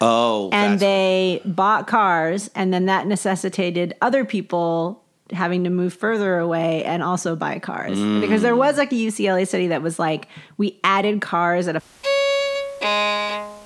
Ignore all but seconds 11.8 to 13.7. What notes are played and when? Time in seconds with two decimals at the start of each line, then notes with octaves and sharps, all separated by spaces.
12.03 C#5
12.81 G#3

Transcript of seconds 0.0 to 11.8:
Oh, and they bought cars, and then that necessitated other people having to move further away and also buy cars Mm. because there was like a UCLA study that was like we added cars at a